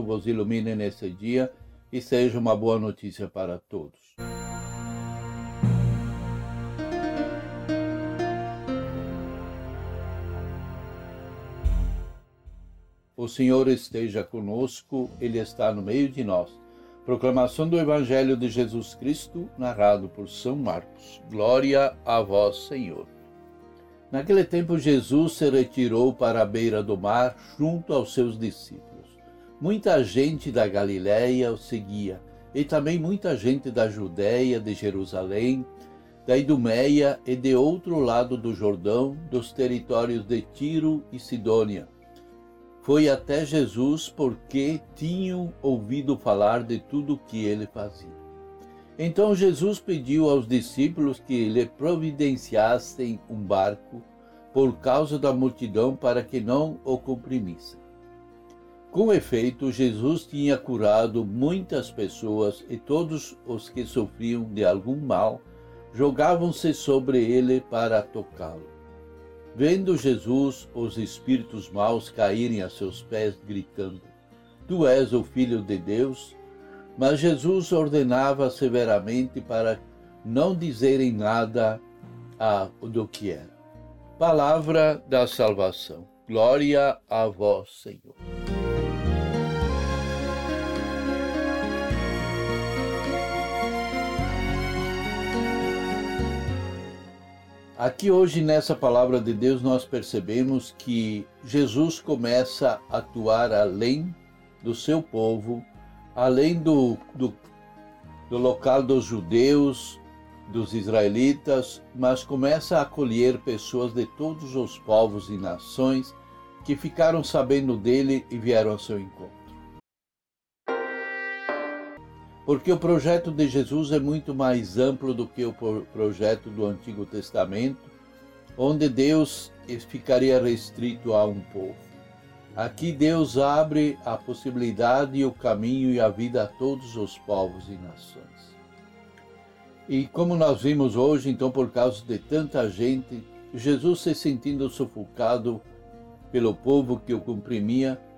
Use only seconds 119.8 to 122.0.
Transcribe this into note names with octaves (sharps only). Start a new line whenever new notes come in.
C4 G4 A#4
D3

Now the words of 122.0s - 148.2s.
Porque o projeto de Jesus é muito mais amplo do que o projeto do Antigo Testamento onde Deus ficaria restrito a um povo. Aqui Deus abre a possibilidade, o caminho e a vida a todos os povos e nações. E como nós vimos hoje, então, por causa de tanta gente, Jesus se sentindo sufocado pelo povo que o comprimia,